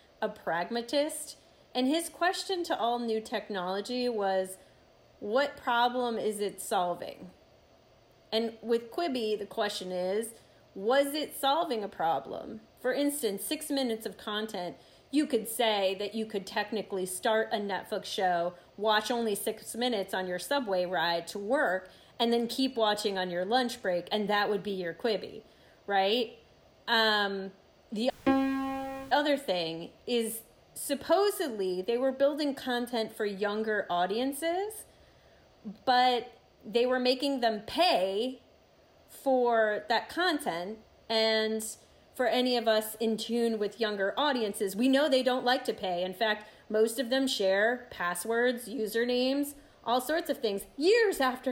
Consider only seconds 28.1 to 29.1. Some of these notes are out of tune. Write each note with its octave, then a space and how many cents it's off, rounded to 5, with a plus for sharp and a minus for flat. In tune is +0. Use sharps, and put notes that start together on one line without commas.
C4 +45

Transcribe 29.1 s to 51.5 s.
other thing is supposedly they were building content for younger audiences, but they were making them pay for that content. And for any of us in tune with younger audiences, we know they don't like to pay. In fact, most of them share passwords, usernames, all sorts of things years after